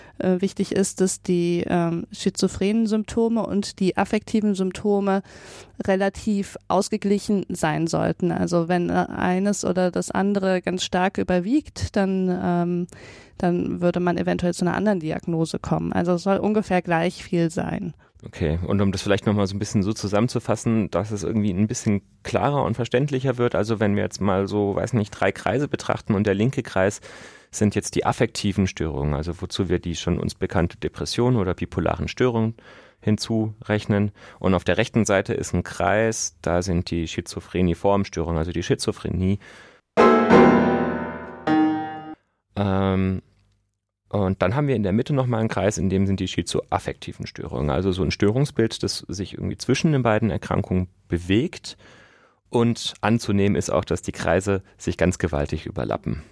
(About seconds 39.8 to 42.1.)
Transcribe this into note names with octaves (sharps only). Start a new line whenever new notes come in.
A3 A#3 F#4 G#4 C5 E5
E2 B2 F3 G3 A#3 C4
D#3